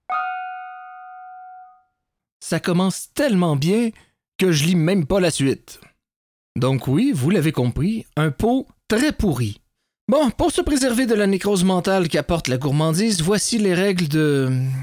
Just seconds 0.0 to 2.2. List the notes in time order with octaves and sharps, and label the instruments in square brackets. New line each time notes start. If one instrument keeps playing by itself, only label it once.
[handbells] F#5 D#6 F6